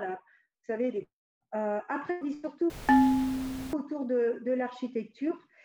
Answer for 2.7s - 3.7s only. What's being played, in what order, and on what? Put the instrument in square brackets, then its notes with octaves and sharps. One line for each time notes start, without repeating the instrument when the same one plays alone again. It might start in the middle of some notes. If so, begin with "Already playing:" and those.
[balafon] C4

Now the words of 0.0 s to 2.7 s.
là, vous savez. après, surtout